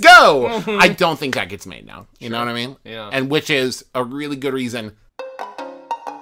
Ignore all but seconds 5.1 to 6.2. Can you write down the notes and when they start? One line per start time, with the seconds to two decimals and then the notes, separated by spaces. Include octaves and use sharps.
5.19 C5
5.39 G#3 F#5 B5
5.58 F3 C#4 D#4
5.91 A#5
6.07 D3 G#5